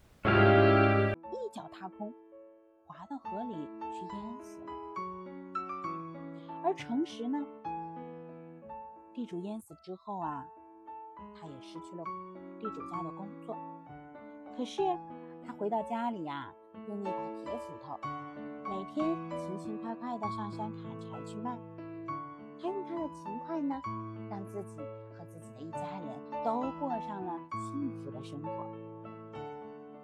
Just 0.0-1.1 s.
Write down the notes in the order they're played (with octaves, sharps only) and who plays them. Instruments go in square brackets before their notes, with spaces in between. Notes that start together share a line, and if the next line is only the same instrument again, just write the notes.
[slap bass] G#2 [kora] F3 G3 D#5 [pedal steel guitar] C#4 E4 F5 [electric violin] G4